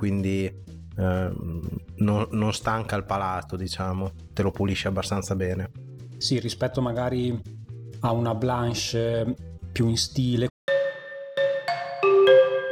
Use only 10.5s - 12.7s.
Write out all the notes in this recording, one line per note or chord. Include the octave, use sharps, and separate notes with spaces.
C#5
C#5
F5
G4
C5